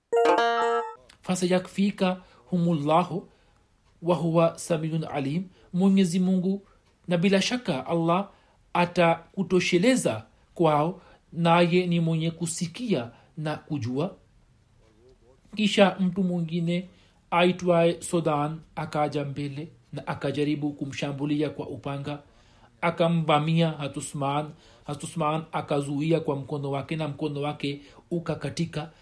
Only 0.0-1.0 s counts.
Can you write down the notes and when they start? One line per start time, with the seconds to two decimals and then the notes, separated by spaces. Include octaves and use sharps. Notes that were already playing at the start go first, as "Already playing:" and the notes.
0.13 A#4 F5
0.25 D#3 F3
0.38 A#3
0.57 A#4 A5 E6